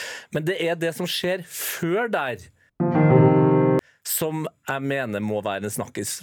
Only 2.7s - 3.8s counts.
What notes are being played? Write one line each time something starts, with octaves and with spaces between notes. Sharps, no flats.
F3
D#3
C3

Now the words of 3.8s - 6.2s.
som jeg mener må være en snakkis.